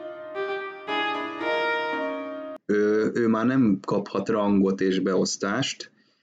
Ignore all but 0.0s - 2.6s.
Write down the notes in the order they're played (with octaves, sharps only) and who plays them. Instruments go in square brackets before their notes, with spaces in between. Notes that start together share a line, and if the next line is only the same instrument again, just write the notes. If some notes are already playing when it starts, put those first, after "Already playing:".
Already playing: [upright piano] D4 D#4 F4
[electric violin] G4
[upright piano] D4 E4 [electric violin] G#4
[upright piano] D4 E4
[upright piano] D#4 F4 [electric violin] A#4
[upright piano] C#4 D#4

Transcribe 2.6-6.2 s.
ő, ő már nem kaphat rangot és beosztást,